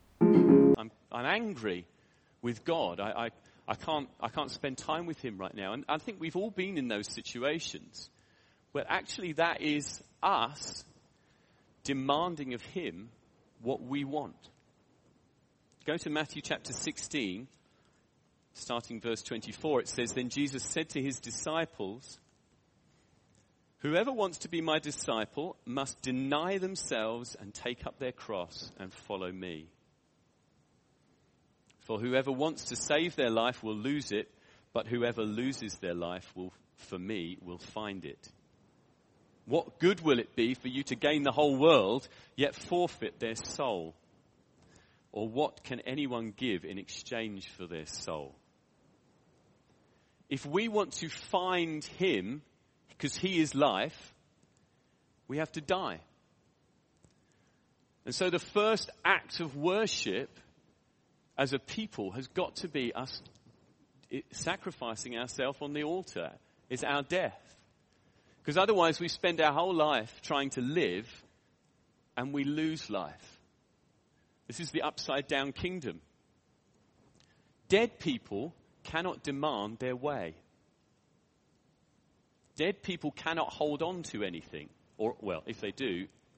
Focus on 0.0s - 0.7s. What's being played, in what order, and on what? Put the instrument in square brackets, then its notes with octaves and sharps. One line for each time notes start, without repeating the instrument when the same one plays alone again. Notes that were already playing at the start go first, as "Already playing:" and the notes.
[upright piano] F3 G#3
C#3 F3
C#3 F3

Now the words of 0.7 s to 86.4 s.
I'm, I'm angry with God. I, I, I can't, I can't spend time with Him right now. And I think we've all been in those situations where actually that is us demanding of Him what we want. Go to Matthew chapter 16, starting verse 24. It says, Then Jesus said to his disciples, Whoever wants to be my disciple must deny themselves and take up their cross and follow me. For whoever wants to save their life will lose it, but whoever loses their life will, for me, will find it. What good will it be for you to gain the whole world, yet forfeit their soul? Or what can anyone give in exchange for their soul? If we want to find Him, because He is life, we have to die. And so the first act of worship as a people has got to be us sacrificing ourselves on the altar. Is our death. Because otherwise we spend our whole life trying to live and we lose life. This is the upside down kingdom. Dead people cannot demand their way. Dead people cannot hold on to anything. Or, well, if they do,